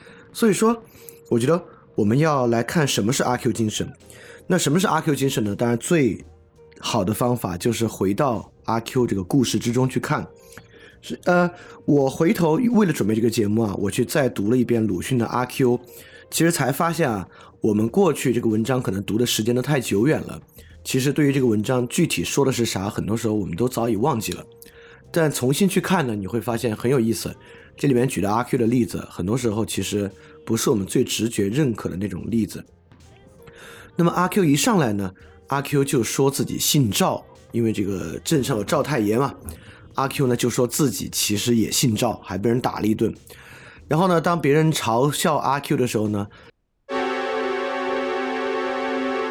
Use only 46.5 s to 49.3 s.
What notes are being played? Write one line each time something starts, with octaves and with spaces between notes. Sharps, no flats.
C4 F#4 G4 A4 C#5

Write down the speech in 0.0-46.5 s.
所以说，我觉得 我们要来看什么是阿 Q 精神。那什么是阿 Q 精神呢？当然，最 好的方法就是回到阿 Q 这个故事之中去看。是呃，我回头为了准备这个节目啊，我去再读了一遍鲁迅的《阿 Q》，其实才发现啊，我们过去这个文章可能读的时间都太久远了。其实对于这个文章具体说的是啥，很多时候我们都早已忘记了。但重新去看呢，你会发现很有意思。这里面举的阿 Q 的例子，很多时候其实 不是我们最直觉认可的那种例子。那么阿 Q 一上来呢，阿 Q 就说自己姓赵，因为这个镇上有赵太爷嘛。阿 Q 呢就说自己其实也姓赵，还被人打了一顿。然后呢，当别人嘲笑阿 Q 的时候呢，